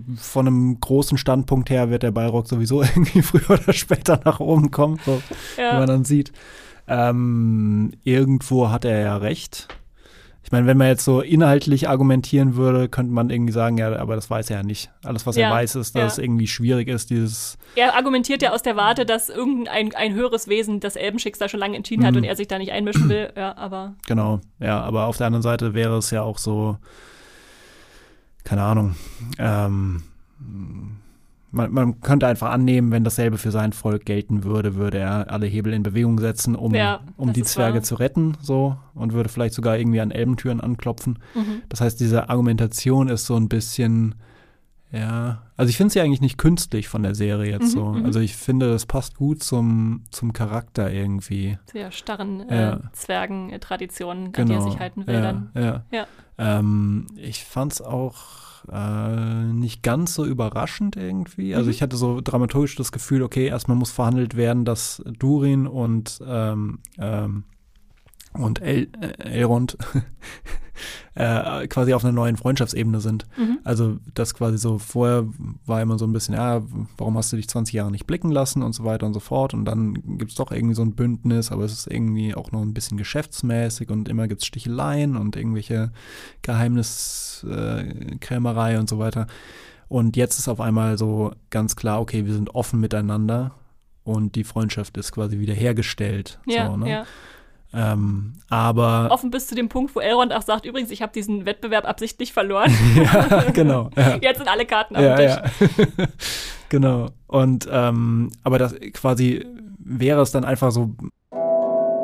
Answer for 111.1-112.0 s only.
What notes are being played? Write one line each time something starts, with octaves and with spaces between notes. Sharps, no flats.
C3 E3 G3 B3 E5
D#5
C3 F3 A3 C#4 C#5
B4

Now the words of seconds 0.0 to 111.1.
von einem großen Standpunkt her wird der Balrog sowieso irgendwie früher oder später nach oben kommen, so, ja. wie man dann sieht. Ähm, irgendwo hat er ja recht. Ich meine, wenn man jetzt so inhaltlich argumentieren würde, könnte man irgendwie sagen, ja, aber das weiß er ja nicht. Alles, was ja, er weiß, ist, dass ja. es irgendwie schwierig ist, dieses. Er argumentiert ja aus der Warte, dass irgendein ein höheres Wesen das Elbenschicksal schon lange entschieden mhm. hat und er sich da nicht einmischen will. Ja, aber. Genau, ja, aber auf der anderen Seite wäre es ja auch so, keine Ahnung, ähm, man, man, könnte einfach annehmen, wenn dasselbe für sein Volk gelten würde, würde er alle Hebel in Bewegung setzen, um, ja, um die Zwerge wahr. zu retten, so und würde vielleicht sogar irgendwie an Elbentüren anklopfen. Mhm. Das heißt, diese Argumentation ist so ein bisschen, ja, also ich finde sie eigentlich nicht künstlich von der Serie jetzt mhm, so. Mhm. Also ich finde, das passt gut zum, zum Charakter irgendwie. Sehr starren äh, Zwergen-Traditionen, genau. an die er genau. sich halten will ja, dann. Ja. ja. Ähm, ich fand es auch äh, nicht ganz so überraschend irgendwie. Also mhm. ich hatte so dramaturgisch das Gefühl, okay, erstmal muss verhandelt werden, dass Durin und ähm, ähm, und El äh, Elrond äh, quasi auf einer neuen Freundschaftsebene sind. Mhm. Also das quasi so, vorher war immer so ein bisschen, ja, warum hast du dich 20 Jahre nicht blicken lassen und so weiter und so fort. Und dann gibt es doch irgendwie so ein Bündnis, aber es ist irgendwie auch noch ein bisschen geschäftsmäßig und immer gibt es Sticheleien und irgendwelche Geheimniskrämerei äh, und so weiter. Und jetzt ist auf einmal so ganz klar, okay, wir sind offen miteinander und die Freundschaft ist quasi wieder hergestellt. Ja, so, ne? ja. Ähm, aber offen bis zu dem Punkt, wo Elrond auch sagt, übrigens, ich habe diesen Wettbewerb absichtlich verloren. ja, genau. Ja. Jetzt sind alle Karten auf ja, Tisch. Ja. genau. Und ähm, aber das quasi wäre es dann einfach so,